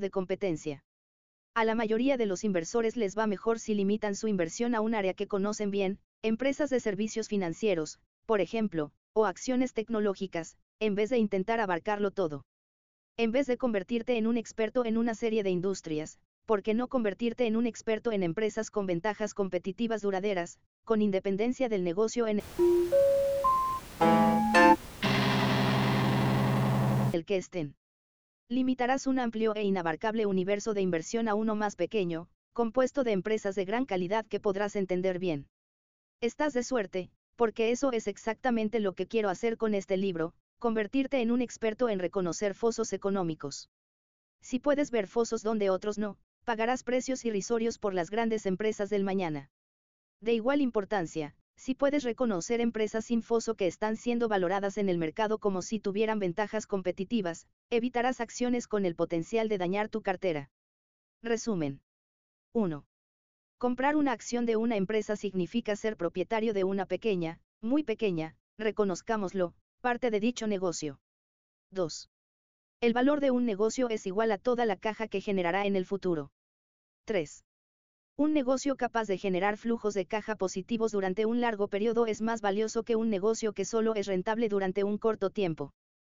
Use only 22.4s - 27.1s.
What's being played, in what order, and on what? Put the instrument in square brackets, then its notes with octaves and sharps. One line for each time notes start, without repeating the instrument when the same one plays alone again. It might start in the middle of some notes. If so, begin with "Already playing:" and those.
[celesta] F4
C#5
C6
[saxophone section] G#2 E3 [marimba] A3 [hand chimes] G#5
[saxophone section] F3 [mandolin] C4 A5 [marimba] D4 E4
[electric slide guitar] C3 G3 G#3